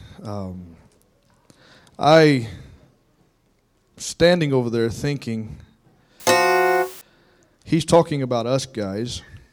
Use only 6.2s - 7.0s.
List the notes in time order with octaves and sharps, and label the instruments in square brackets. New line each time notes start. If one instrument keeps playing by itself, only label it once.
[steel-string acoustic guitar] F3 F#4